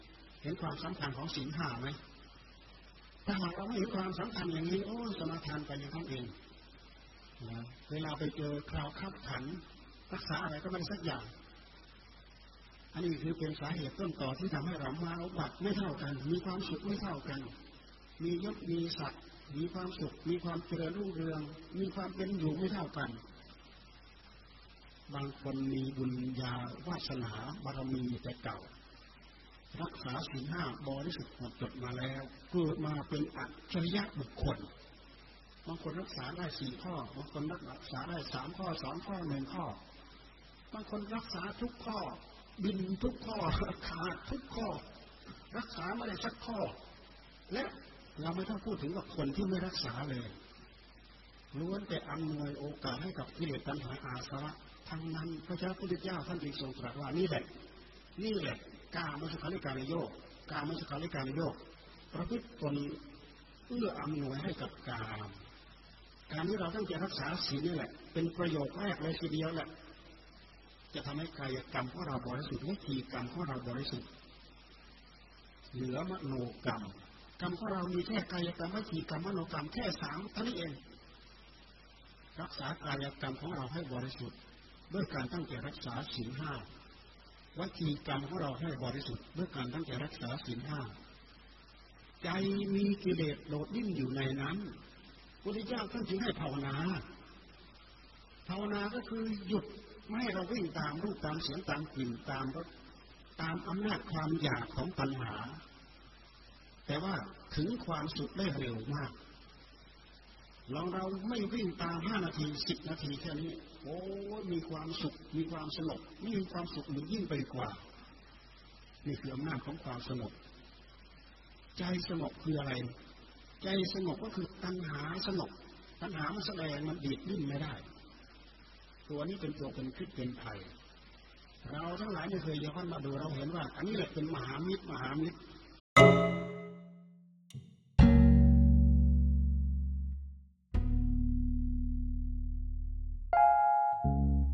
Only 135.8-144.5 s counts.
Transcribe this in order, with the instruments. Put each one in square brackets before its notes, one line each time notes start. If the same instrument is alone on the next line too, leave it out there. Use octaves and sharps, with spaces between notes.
[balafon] F3 [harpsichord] C#4 E4 G#4
[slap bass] C#2 F#3 A#3
[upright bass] D1 B3
[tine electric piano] F5 G#5
C#2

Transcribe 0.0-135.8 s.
เห็นความสำคัญของศีลห้าไหมถ้าหากเราไม่เห็นความสำคัญอย่างนี้โอ้สมาทานไปอย่างนั้นเองนะเวลาไปเจอคราวขับขันรักษาอะไรก็ไม่สักอย่างอันนี้คือเป็นสาเหตุต้นต่อที่ทำให้เรามาบัตไม่เท่ากัน มีความสุขไม่เท่ากันมียศมีศักดิ์มีความสุข มีความเจริญรุ่งเรืองมีความเป็นอยู่ไม่เท่ากันบางคนมีบุญญาวาสนาบารมีแต่เก่ารักษาศีลห้าบริสุทธิ์หมดจดมาแล้ว เกิดมาเป็นอัจฉริยะบุคคลบางคนรักษาได้สี่ข้อบางคนรักษาได้สามข้อสองข้อหนึ่งข้อบางคนรักษาทุกข้อบินทุกข้อขาดทุกข้อรักษาไม่ได้สักข้อและเราไม่ต้องพูดถึงกับคนที่ไม่รักษาเลยล้วนแต่อำนวยโอกาสให้กับกิเลสตัณหาอาสวะทั้งนั้นพระเจ้าพุทธเจ้าท่านจึงทรงตรัสว่านี่แหละนี่แหละกามสุขาริการโยกกามสุขาริการโยกประพฤติตนเอื้ออำนวยให้กับกามการที่เราต้องจรักษาศีลนี่แหละ เป็นประโยชน์แรกเลยทีเดียวแหละจะทำให้กายกรรมของเราบริสุทธิ์วิธีกรรมของเราบริสุทธิ์เหลือมโนกรรมกรรมของเรามีแค่กายกรรมวิธีกรรมมโนกรรมแค่สามเท่านี้เองรักษากายกรรมของเราให้บริสุทธิ์ด้วยการตั้งใจรักษาศีลห้าวิธีกรรมของเราให้บริสุทธิ์ด้วยการตั้งใจรักษาศีลห้าใจมีกิเลสโดดดิ้นอยู่ในนั้นพุทธเจ้าท่านจึงให้ภาวนาภาวนาก็คือหยุดไม่ให้เราวิ่งตามรูปตามเสียงตามกลิ่นตามรสตามอำนาจความอยากของปัญหาแต่ว่าถึงความสุขได้เร็วมากลองเราไม่วิ่งตามห้านาทีสิบนาทีแค่นี้โอ้มีความสุข มีความสงบมีความสุขหรือยิ่งไปกว่านี่คืออำนาจของความสงบใจสงบคืออะไรใจสงบก็คือตัณหาสงบตัณหามันแสดงมันดีดดิ้นไม่ได้ตัวนี้เป็นตัวเป็นคิดเป็นภัยเราทั้งหลายไม่เคยย้อนมาดูเราเห็นว่า อันนี้แหละเป็นมหามิตรมหามิตร